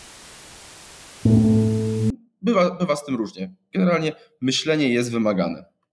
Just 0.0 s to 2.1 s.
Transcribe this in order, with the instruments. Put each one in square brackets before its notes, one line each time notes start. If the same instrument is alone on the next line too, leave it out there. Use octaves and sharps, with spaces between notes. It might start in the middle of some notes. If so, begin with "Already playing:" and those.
[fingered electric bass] A2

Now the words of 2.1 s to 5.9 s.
Bywa, bywa z tym różnie. Generalnie myślenie jest wymagane.